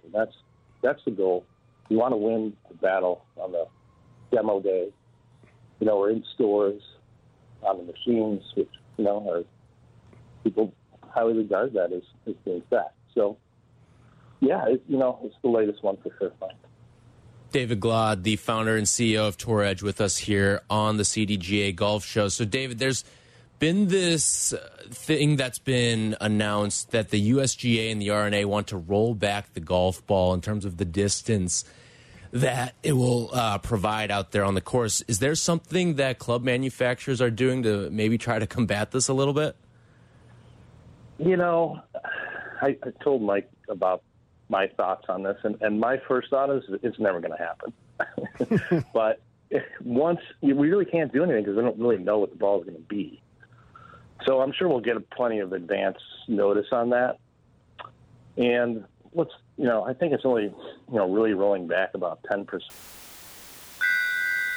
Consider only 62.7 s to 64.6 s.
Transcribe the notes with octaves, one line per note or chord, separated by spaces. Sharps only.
F#6 G6 B6 C7